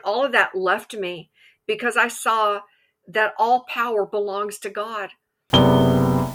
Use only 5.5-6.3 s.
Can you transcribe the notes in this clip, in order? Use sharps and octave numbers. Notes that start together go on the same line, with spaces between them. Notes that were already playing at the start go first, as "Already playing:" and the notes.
F#1 C3 B3 D5 G7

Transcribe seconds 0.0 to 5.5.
all of that left me because I saw that all power belongs to God